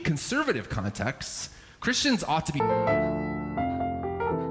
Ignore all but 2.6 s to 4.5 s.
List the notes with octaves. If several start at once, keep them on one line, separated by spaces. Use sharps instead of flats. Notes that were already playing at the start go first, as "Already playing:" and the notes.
Already playing: A#1 A2 F3 A4 A#4
C5
D2 D3 F3 E5
F1 F2 C3 F5
F5
G4
A#4
C3 E3 A4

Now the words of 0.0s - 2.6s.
conservative contexts, Christians ought to be